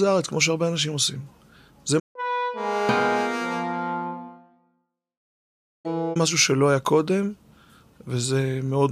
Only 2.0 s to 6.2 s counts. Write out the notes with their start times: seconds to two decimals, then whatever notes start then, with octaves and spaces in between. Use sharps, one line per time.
2.17 B4
2.55 G#3 A#3
2.89 B3 F4 G5
3.43 F3
5.85 E3 A#4 B4 G#5
5.99 A#4 G#5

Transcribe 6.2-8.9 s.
משהו שלא היה קודם, וזה מאוד